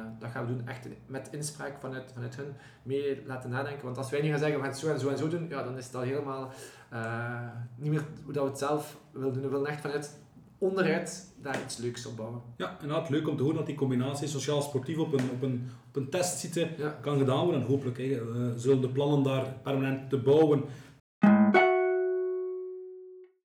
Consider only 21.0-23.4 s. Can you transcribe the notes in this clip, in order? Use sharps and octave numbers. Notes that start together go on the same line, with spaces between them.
A2 G#3
F#4 E5 F#5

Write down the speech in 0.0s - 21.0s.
dat gaan we doen echt met inspraak vanuit, vanuit hun mee laten nadenken. Want als wij nu gaan zeggen, we gaan het zo en zo en zo doen, ja, dan is het al helemaal eh, niet meer hoe dat we het zelf willen doen. We willen echt vanuit onderuit daar iets leuks op bouwen. Ja, inderdaad, leuk om te horen dat die combinatie sociaal-sportief op een, op een, op een testsite Ja. kan gedaan worden. En hopelijk hè, eh, zullen de plannen daar permanent te bouwen